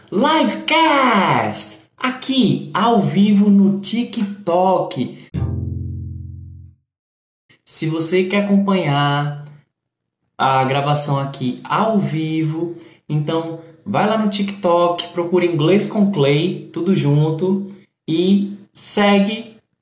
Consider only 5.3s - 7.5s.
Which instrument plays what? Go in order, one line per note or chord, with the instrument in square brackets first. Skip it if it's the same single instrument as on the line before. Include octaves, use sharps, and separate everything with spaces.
[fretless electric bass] F2 A2 C3 D#3